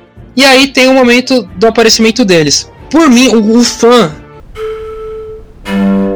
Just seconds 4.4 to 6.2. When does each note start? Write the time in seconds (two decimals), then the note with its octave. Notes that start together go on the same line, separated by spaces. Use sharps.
4.56 A4
5.66 G2 G3